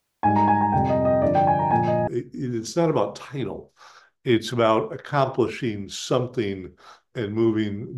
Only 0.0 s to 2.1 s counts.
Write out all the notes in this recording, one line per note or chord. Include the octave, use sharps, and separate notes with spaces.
G#2 G3 G#5
A#5
G#5
G#5
F2 C3 G3 G5
D#5
D#5
G2 D3 F3 D5
G5
G#5
A#5
A#2 F3 G#5
D#5